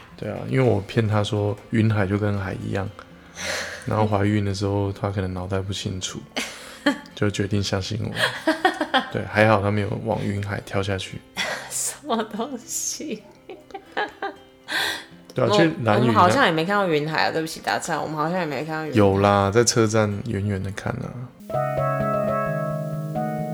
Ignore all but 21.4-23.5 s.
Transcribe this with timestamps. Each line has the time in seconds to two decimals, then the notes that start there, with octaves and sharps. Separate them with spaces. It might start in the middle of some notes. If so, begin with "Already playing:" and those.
Already playing: G#3
21.50 E5
21.54 C#3 D#5 F#5
21.77 C#3 C#5 E5
22.00 G#3 E5
22.14 D#5
22.24 G#3 C#5 E5
22.46 D#3
22.70 D#3
22.93 D#3
23.15 A3 D#5 F#5
23.39 E3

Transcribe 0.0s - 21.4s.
对啊，因为我骗他说云海就跟海一样，然后怀孕的时候他可能脑袋不清楚，就决定相信我。对，还好他没有往云海跳下去。什么东西？对啊，去南屿好像也没看到云海啊。对不起，打岔，我们好像也没看到。有啦，在车站远远的看啊。